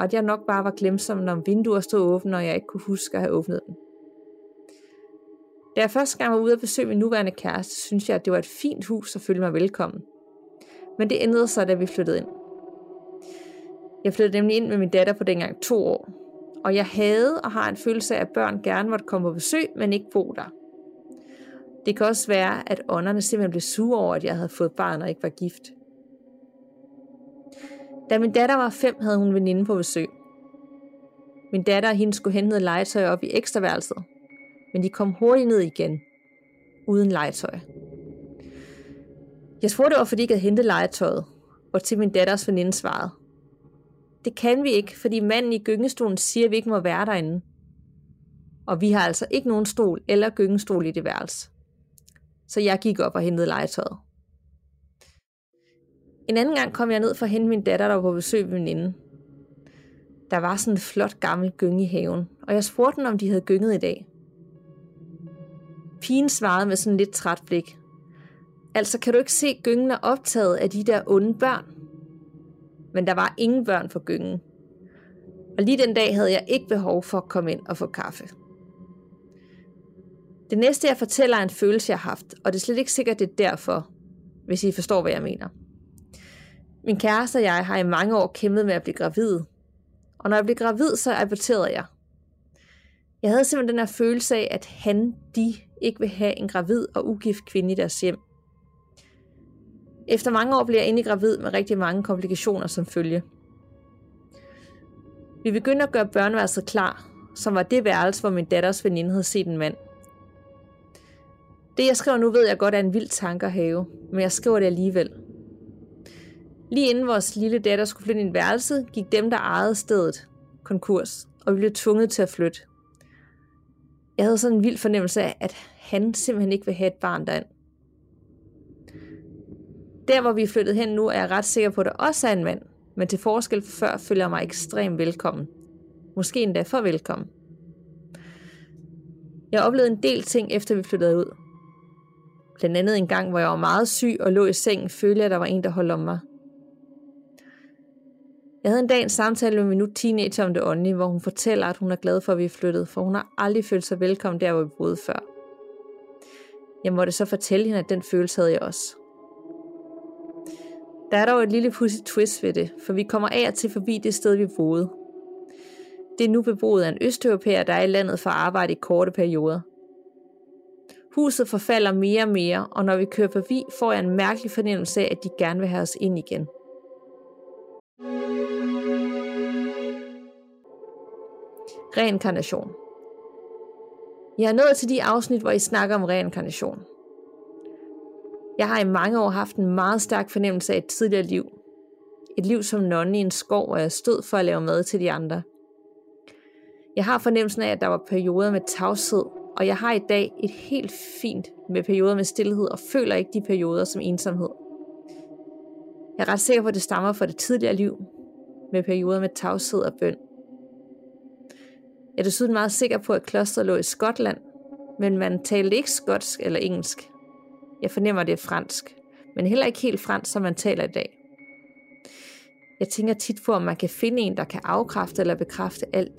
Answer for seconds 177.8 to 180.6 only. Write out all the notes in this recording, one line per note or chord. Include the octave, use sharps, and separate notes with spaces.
B3 G#4 C#5